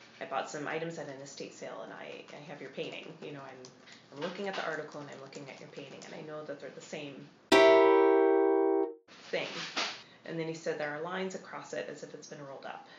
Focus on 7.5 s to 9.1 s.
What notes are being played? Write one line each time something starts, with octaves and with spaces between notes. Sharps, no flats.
E4 G4 A#4 C#5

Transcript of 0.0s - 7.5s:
I bought some items at an estate sale, and I, I have your painting. You know, I'm I'm looking at the article and I'm looking at your painting, and I know that they're the same